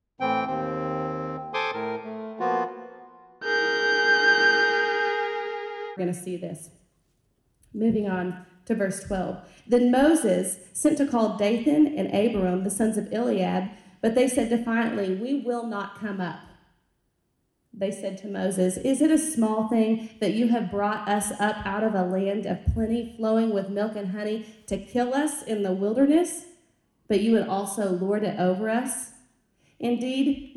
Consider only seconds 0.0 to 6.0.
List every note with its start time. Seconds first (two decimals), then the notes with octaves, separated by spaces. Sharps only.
0.20 A2 E3 C4 G5
0.47 D#2 C4
1.54 A4 C5 G#5 C6 D6 D#6
1.74 A2 A#4
2.05 A3
2.40 F3 A#3 B3 F4 F#4
3.44 G#4 A#4 G6